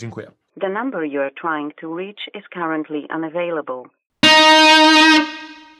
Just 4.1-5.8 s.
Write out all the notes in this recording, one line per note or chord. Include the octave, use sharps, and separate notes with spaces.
D#4